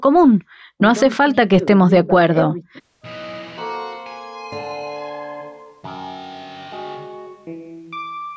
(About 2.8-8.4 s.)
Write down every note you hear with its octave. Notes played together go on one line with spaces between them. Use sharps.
B1 E3 D#5
A#3 C4 F#4 A4 C6
G#5
D3
F#2 D3 G5
G#3 F#4
E3
D6